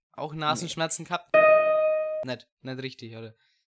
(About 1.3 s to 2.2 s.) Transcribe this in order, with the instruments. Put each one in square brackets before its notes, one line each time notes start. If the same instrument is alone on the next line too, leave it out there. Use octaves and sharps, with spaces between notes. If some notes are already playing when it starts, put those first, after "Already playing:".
[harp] D#5